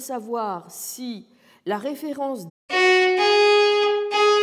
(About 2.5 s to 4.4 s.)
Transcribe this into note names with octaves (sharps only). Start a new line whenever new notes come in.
F#4
G#4
G#4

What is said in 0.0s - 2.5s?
savoir si la référence